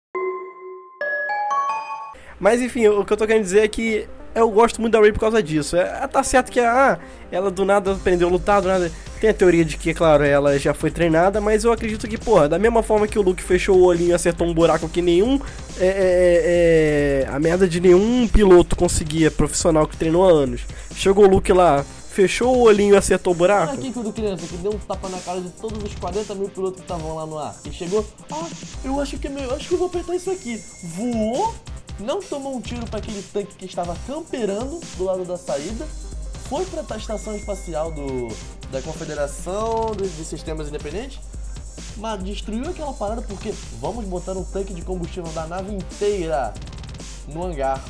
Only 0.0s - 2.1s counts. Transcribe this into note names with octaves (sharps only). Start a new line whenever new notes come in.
F#4
D5
G#5
C#6
A5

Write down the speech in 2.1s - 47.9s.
Mas enfim, o que eu tô querendo dizer é que eu gosto muito da Ray por causa disso. É, tá certo que ah, ela do nada aprendeu a lutar, do nada. Tem a teoria de que, claro, ela já foi treinada, mas eu acredito que, porra, da mesma forma que o Luke fechou o olhinho e acertou um buraco que nenhum. É, é, é, a merda de nenhum piloto conseguia, profissional que treinou há anos. Chegou o Luke lá, fechou o olhinho e acertou o buraco. Aqui quando criança que deu um tapa na cara de todos os 40 mil pilotos que estavam lá no ar. E chegou, ah, eu acho que é meu, eu acho que eu vou apertar isso aqui. Voou, não tomou um tiro para aquele tanque que estava camperando do lado da saída foi pra estação espacial do, da Confederação de, de Sistemas Independentes, mas destruiu aquela parada porque vamos botar um tanque de combustível da nave inteira no hangar.